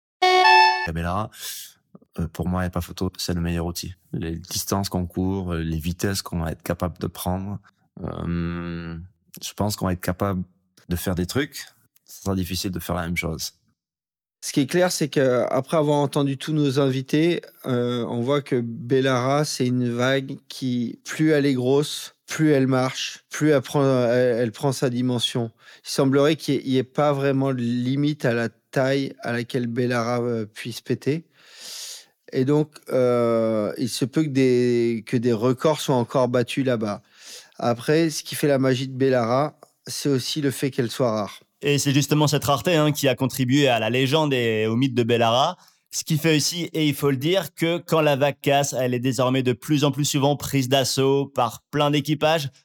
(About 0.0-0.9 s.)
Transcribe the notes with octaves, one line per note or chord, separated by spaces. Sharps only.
F#4
A5